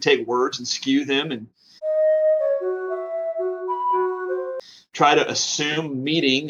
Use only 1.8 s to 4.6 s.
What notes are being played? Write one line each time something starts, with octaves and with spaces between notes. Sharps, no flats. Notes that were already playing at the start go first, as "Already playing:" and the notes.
D#5
C#5
F#4
E5
F#4
B5
F#4
C5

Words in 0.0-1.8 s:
take words and skew them and